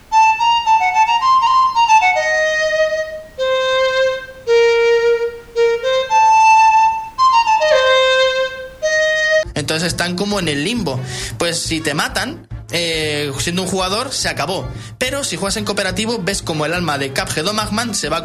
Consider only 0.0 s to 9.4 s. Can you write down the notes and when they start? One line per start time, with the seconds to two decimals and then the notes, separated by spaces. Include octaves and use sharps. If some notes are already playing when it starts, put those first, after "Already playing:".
0.12 A5
0.39 A#5
0.65 A5
0.80 F#5
0.94 A5
1.07 A#5
1.21 C6
1.41 A#5
1.47 C6
1.75 A#5
1.88 A5
2.01 F#5
2.15 D#5
3.38 C5
4.47 A#4
5.56 A#4
5.83 C5
6.10 A5
7.18 C6
7.32 A#5
7.46 A5
7.60 D#5
7.73 C5
8.82 D#5